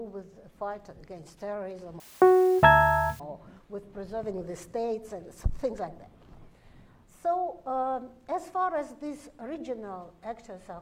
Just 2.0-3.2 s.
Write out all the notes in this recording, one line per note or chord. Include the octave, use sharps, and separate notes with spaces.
F#4
D2 E5 A5 A#5 E6 G#6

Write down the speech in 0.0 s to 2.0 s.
with a fight against terrorism